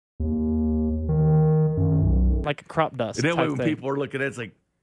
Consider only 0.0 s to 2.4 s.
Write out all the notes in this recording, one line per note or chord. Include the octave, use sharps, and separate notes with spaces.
D#2
D#3
F#2
B1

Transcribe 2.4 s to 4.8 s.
like a crop dust. and that way when thing. people are looking at it, it's like